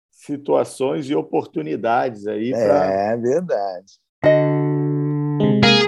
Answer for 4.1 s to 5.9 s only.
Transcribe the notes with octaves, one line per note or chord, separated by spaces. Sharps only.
D3 F#4 D#5
C3 G#3
A#3 G#4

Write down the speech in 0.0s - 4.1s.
situações e oportunidades aí para é verdade